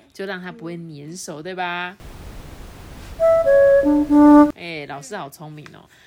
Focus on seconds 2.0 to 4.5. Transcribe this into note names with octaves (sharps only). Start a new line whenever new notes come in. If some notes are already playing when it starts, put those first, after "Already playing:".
E5
C#5
D4
D4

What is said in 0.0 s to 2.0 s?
就让它不会粘手，对吧？